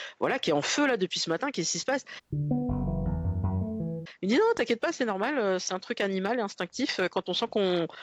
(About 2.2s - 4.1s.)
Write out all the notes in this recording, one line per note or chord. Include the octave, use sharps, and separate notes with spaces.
D3
B3
F#1
E3
E2
F#2
F#2
A3
E3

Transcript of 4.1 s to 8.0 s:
Il me dit non t'inquiète pas c'est normal euh, c'est un truc animal et instinctif euh, quand on sent qu'on